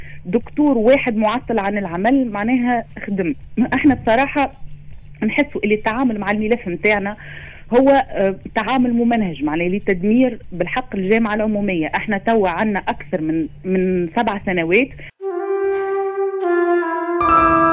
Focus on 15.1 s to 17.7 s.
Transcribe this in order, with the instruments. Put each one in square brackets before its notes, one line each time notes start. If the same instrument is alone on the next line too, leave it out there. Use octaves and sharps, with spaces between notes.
[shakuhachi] G4
F4
G4
G4
F4
F4
E4
F4
[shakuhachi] F4 [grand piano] D6
[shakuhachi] E4 [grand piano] E6
[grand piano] D6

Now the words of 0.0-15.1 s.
دكتور واحد معطل عن العمل. معناها خدم. إحنا بصراحة نحسوا اللي التعامل مع الملف نتاعنا هو تعامل ممنهج معناه لتدمير بالحق الجامعة العمومية، إحنا توا عندنا أكثر من من سبع سنوات